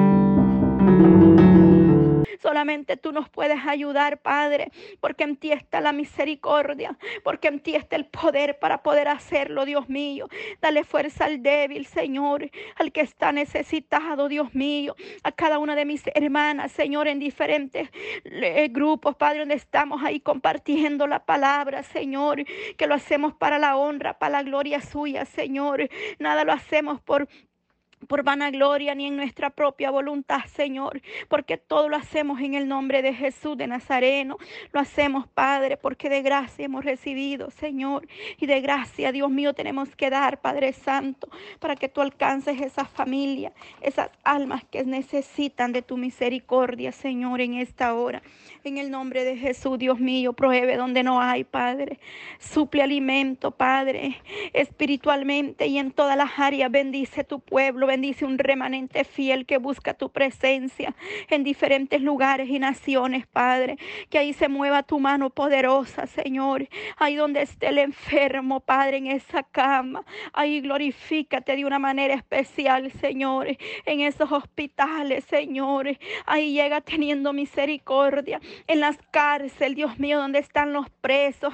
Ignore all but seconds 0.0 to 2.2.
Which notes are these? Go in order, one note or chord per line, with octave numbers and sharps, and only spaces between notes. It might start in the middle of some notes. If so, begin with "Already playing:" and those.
Already playing: D3 G3
E2
C2
C2
G3
D3 F#3
E3
F#3
G2
E3
D2 F#3
E3
D2
E3
D3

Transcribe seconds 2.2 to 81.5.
Solamente tú nos puedes ayudar, Padre. Porque en ti está la misericordia. Porque en ti está el poder para poder hacerlo, Dios mío. Dale fuerza al débil, Señor, al que está necesitado, Dios mío, a cada una de mis hermanas, Señor, en diferentes eh, grupos, Padre, donde estamos ahí compartiendo la palabra, Señor, que lo hacemos para la honra, para la gloria suya, Señor. Nada lo hacemos por por vanagloria ni en nuestra propia voluntad, Señor, porque todo lo hacemos en el nombre de Jesús de Nazareno. Lo hacemos, Padre, porque de gracia hemos recibido, Señor, y de gracia, Dios mío, tenemos que dar, Padre Santo, para que tú alcances esa familia, esas almas que necesitan de tu misericordia, Señor, en esta hora. En el nombre de Jesús, Dios mío, pruebe donde no hay, Padre. Suple alimento, Padre, espiritualmente y en todas las áreas. Bendice tu pueblo bendice un remanente fiel que busca tu presencia en diferentes lugares y naciones, Padre. Que ahí se mueva tu mano poderosa, Señor. Ahí donde esté el enfermo, Padre, en esa cama. Ahí glorifícate de una manera especial, Señor. En esos hospitales, Señor. Ahí llega teniendo misericordia. En las cárceles, Dios mío, donde están los presos.